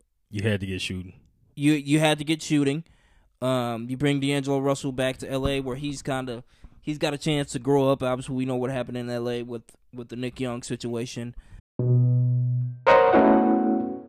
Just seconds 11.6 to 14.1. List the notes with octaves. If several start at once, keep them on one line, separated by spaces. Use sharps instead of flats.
B2
A#4 C5 C#5 D#5 F#5 A#5
A3 B3 C#4 E4 F#4 F#5